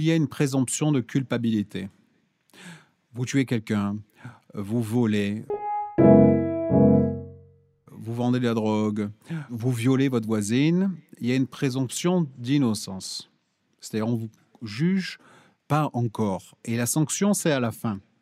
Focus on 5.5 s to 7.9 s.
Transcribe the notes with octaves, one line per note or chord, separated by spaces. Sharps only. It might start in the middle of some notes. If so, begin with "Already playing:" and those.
Already playing: G#4
F#2 C#3 G#3 B3 E4
F#2 C#3 G#3 B3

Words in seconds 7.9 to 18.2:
vous vendez de la drogue, vous violez votre voisine, il y a une présomption d'innocence. C'est-à-dire on vous juge pas encore. Et la sanction, c'est à la fin.